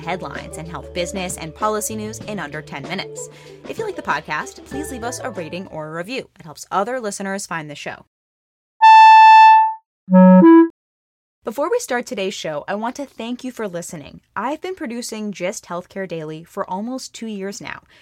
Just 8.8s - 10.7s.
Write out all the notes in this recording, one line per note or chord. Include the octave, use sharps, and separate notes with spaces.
A5
F#3
E4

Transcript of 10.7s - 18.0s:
Before we start today's show, I want to thank you for listening. I've been producing GIST Healthcare Daily for almost two years now,